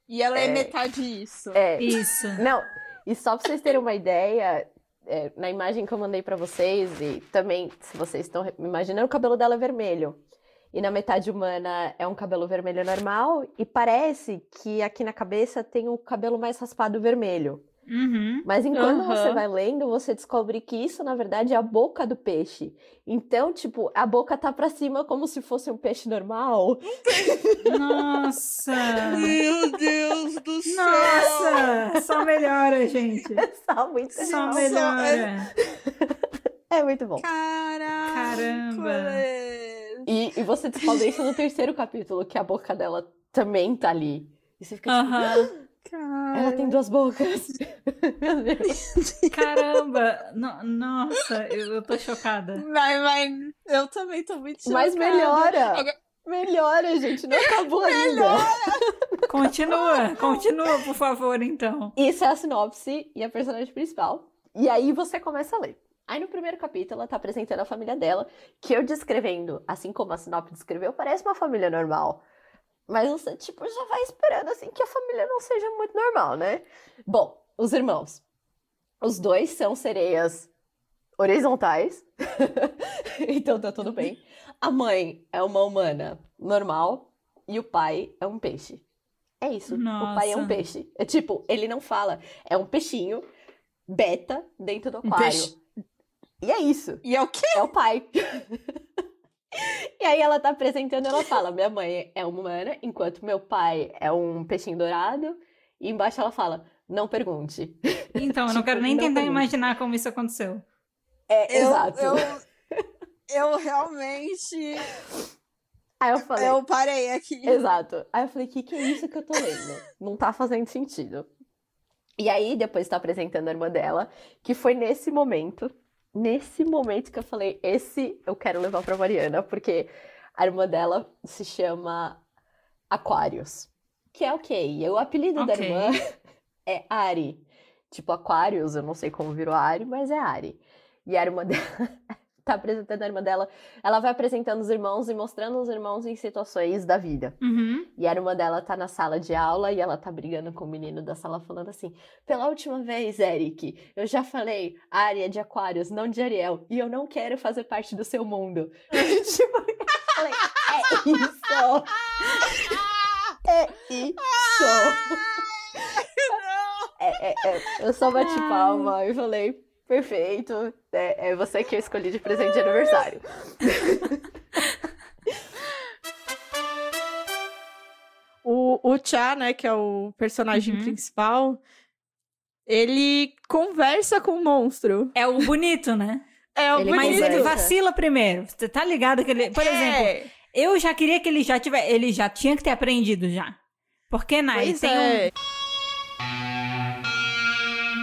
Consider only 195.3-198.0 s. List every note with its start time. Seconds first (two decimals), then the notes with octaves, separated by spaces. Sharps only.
195.36 C#5
196.20 B2
197.04 A#3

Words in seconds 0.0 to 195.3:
E ela é, É. metade isso. É, Isso. Não, e só pra vocês terem uma ideia, é, na imagem que eu mandei pra vocês, e também, se vocês estão imaginando, o cabelo dela é vermelho. E na metade humana é um cabelo vermelho normal, e parece que aqui na cabeça tem o cabelo mais raspado vermelho. Uhum. Mas enquanto Aham. você vai lendo, você descobre que isso, na verdade, é a boca do peixe. Então, tipo, a boca tá pra cima como se fosse um peixe normal. Nossa! Meu Deus do céu! Nossa! Só melhora, gente. É só muito Só melhora. É muito bom. Caraca! Caramba. E, e você descobre isso no terceiro capítulo, que a boca dela também tá ali. E você fica tipo, Aham. ela tem duas bocas. Meu Deus. Caramba! No- nossa, eu, eu tô chocada. Vai, vai. Eu também tô muito chocada. Mas melhora. Agora- Melhora, gente. Não acabou ainda. Continua, continua, por favor, então. Isso é a sinopse e a personagem principal. E aí você começa a ler. Aí no primeiro capítulo ela tá apresentando a família dela, que eu descrevendo, assim como a sinopse descreveu, parece uma família normal. Mas você, tipo, já vai esperando, assim, que a família não seja muito normal, né? Bom, os irmãos. Os dois são sereias horizontais. então tá tudo bem. A mãe é uma humana normal e o pai é um peixe. É isso. O pai é um Nossa. peixe. É tipo, ele não fala. É um peixinho beta dentro do Um aquário. peixe. E é isso. E é o quê? É o pai. e aí ela tá apresentando, ela fala: minha mãe é uma humana, enquanto meu pai é um peixinho dourado. E embaixo ela fala: não pergunte. Então, eu não Tipo, quero nem não tentar pergunte. imaginar como isso aconteceu. É, Eu, exato. eu, eu realmente. Aí eu falei, Eu parei aqui. Exato. Aí eu falei, o que, que é isso que eu tô lendo? Não tá fazendo sentido. E aí, depois tá apresentando a irmã dela, que foi nesse momento, nesse momento que eu falei, esse eu quero levar pra Mariana, porque a irmã dela se chama Aquarius. Que é ok. E o apelido da Ok. irmã é Ari. Tipo, Aquarius, eu não sei como virou Ari, mas é Ari. E a irmã dela tá apresentando a irmã dela. Ela vai apresentando os irmãos e mostrando os irmãos em situações da vida. Uhum. E a irmã dela tá na sala de aula e ela tá brigando com o menino da sala, falando assim: pela última vez, Eric, eu já falei área de Aquários, não de Ariel, e eu não quero fazer parte do seu mundo. tipo, eu falei: é isso! É isso! É, é, é. Eu só bati palma e falei: perfeito, é, é você que eu escolhi de presente de aniversário. O, o Cha, né, que é o personagem Uhum. principal, ele conversa com o monstro. É o bonito, né? É o Ele Mas bonito. ele conversa. vacila primeiro. Você tá ligado que ele. Por É. exemplo, eu já queria que ele já tivesse. Ele já tinha que ter aprendido já. Porque, Nai, tem, é.